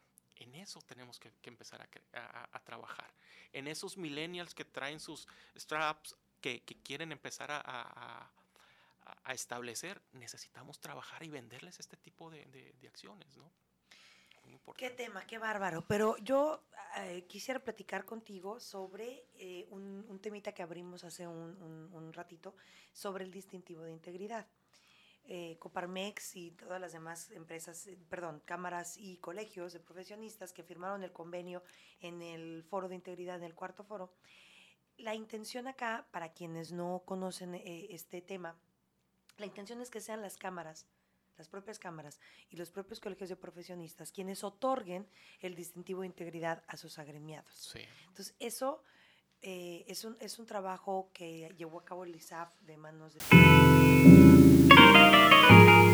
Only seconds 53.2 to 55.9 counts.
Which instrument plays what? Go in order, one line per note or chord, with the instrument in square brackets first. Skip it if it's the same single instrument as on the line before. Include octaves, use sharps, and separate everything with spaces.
[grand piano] F2 C3 D#3 [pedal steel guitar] A4 B4
[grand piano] F2 C#3 E3 G3
[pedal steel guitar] C#5
[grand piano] G3 A#3 D#4 [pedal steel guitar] A#4 C5
[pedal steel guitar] D#5 F5
D5 E5
C#5 D#5
B4
[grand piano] G#2 F3 G#3 [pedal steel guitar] G#4 A#4
[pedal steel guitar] G#4 A#4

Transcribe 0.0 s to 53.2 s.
En eso tenemos que, empezar a, trabajar. En esos millennials que traen sus straps, que, quieren empezar a, establecer, necesitamos trabajar y venderles este tipo de, acciones, ¿no? Qué tema, qué bárbaro. Pero yo eh, quisiera platicar contigo sobre eh, un, temita que abrimos hace un ratito, sobre el distintivo de integridad eh, Coparmex y todas las demás empresas, eh, perdón, cámaras y colegios de profesionistas que firmaron el convenio en el foro de integridad, en el cuarto foro. La intención acá, para quienes no conocen eh, este tema, la intención es que sean las cámaras, las propias cámaras y los propios colegios de profesionistas quienes otorguen el distintivo de integridad a sus agremiados. Entonces, eso eh, es, un, es un trabajo que llevó a cabo el ISAF de manos de